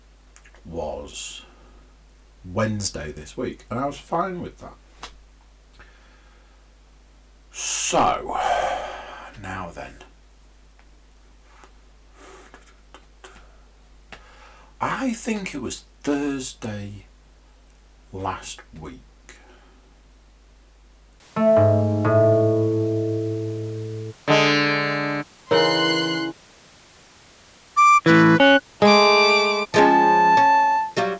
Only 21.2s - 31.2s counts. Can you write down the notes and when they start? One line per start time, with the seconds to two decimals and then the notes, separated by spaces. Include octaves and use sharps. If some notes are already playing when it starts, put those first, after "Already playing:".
21.36 A3
21.56 G#2
22.04 A2
24.28 D3 G#3
25.51 C#3 E3 D#4 A#4 C#5 C6 F#6 C7
27.77 D6
28.06 A2 E3 B4
28.40 C#4 F#6
28.82 G#3 A3 D6
29.74 F3 G#3 C#4 A5
30.37 C#4
30.97 F#3 G3 F4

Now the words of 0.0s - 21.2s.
was Wednesday this week, and I was fine with that. So, now then. I think it was Thursday last week.